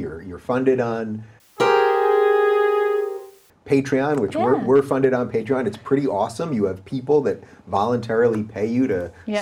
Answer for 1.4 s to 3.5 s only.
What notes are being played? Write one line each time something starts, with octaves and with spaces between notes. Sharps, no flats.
G4 G#4 A#4 C5